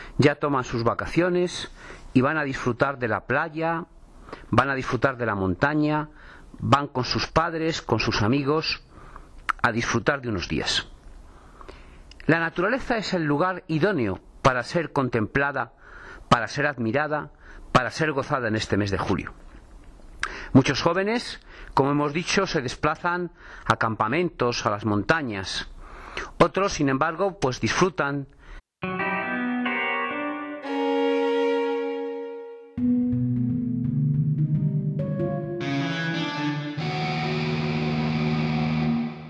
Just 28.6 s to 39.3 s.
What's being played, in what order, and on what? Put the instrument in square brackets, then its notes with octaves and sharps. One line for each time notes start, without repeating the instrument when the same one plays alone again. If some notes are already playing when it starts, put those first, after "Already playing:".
[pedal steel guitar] F#3
D#4 E4 G4
B3
G4 A#4 C5 C#5 F#5
D4
[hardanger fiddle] C#4 A#4
[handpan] B3
B2
A3
E3
D3
D#3
D#4
G3
C#5
F4
[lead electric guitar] C#3
E3
D4
D3
D#2 F#4